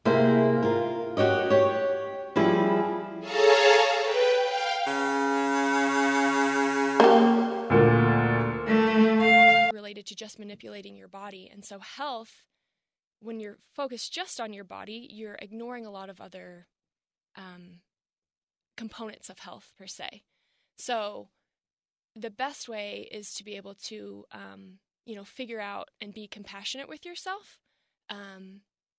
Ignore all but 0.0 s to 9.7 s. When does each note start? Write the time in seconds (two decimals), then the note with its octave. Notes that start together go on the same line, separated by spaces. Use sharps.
0.05 C3 A#3 E4 G#4 C5
0.63 F4 A#4
1.17 F#4 G4 C#5 D#5
1.50 G4 C#5
2.36 F3 G3 E4 G#4
3.19 G#4 A4 C#5 F5 A5 A#5
4.00 B4 G5
4.42 F5 G5
4.87 C#3
7.00 A#3 G4
7.70 D2 A#2
8.67 A3
9.21 F5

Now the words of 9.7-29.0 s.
related to just manipulating your body. And so health, when you're focused just on your body, you're ignoring a lot of other um, components of health per se. So the best way is to be able to um, you know figure out and be compassionate with yourself. Um,